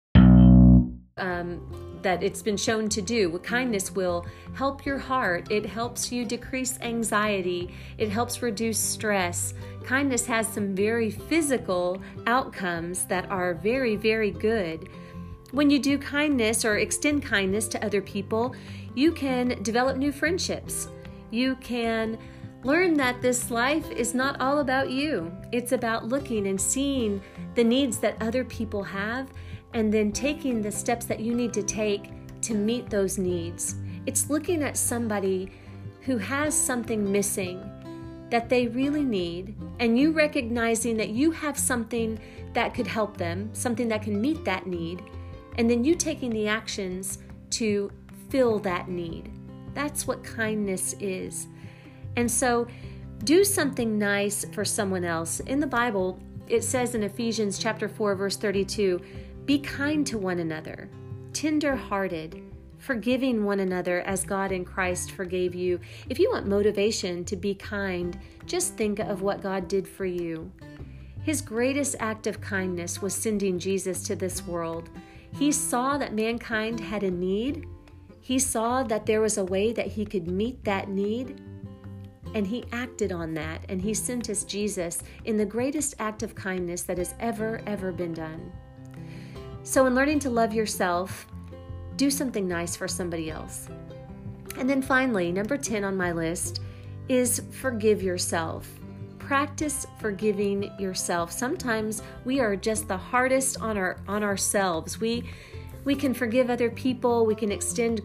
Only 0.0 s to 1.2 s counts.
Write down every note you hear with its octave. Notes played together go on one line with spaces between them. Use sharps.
B1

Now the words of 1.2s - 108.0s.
um, that it's been shown to do. Kindness will help your heart. It helps you decrease anxiety. It helps reduce stress. Kindness has some very physical outcomes that are very, very good. When you do kindness or extend kindness to other people, you can develop new friendships. You can learn that this life is not all about you. It's about looking and seeing the needs that other people have and then taking the steps that you need to take to meet those needs. It's looking at somebody who has something missing that they really need, and you recognizing that you have something that could help them, something that can meet that need, and then you taking the actions to fill that need. That's what kindness is. And so, do something nice for someone else. In the Bible, it says in Ephesians chapter 4 verse 32, be kind to one another, tender-hearted, forgiving one another as God in Christ forgave you. If you want motivation to be kind, just think of what God did for you. His greatest act of kindness was sending Jesus to this world. He saw that mankind had a need. He saw that there was a way that he could meet that need. And he acted on that, and he sent us Jesus in the greatest act of kindness that has ever, ever been done. So, in learning to love yourself, do something nice for somebody else. And then finally, number 10 on my list is forgive yourself. Practice forgiving yourself. Sometimes we are just the hardest on our on ourselves. We we can forgive other people, we can extend